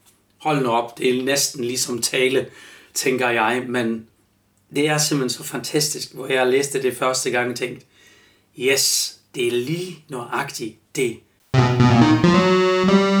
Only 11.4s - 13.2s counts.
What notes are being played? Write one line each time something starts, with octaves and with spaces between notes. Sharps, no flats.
C3
B2
B2
A#2
D#3
F3
F#3
G3